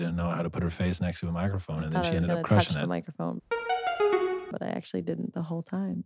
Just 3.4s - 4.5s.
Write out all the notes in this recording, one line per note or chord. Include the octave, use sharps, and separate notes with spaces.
A#4
F#5
F5
G#4
F#4